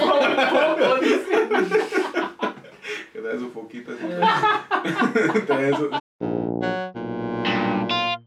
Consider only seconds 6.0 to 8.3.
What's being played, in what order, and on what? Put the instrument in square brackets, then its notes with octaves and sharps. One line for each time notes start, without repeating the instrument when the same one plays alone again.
[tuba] A#1 [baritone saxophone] G#2
[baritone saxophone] F#3
[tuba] B1 [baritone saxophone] A#2
[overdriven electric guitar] G2
F4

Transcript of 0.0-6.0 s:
¿Cómo dice? Que trae su foquito así. trae su,